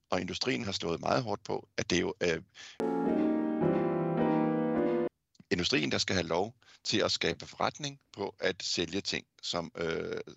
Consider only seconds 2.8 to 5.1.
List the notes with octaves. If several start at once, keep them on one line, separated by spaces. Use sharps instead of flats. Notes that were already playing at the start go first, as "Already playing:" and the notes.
Already playing: F3 A#3 C#4 F#4 A4
G3 A#3 D#4
E3 G3 C4 F4
A#3 D#4 G4 B4
B3 D4 F4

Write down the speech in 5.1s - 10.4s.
industrien, der skal have lov til at skabe forretning på at sælge ting som øh,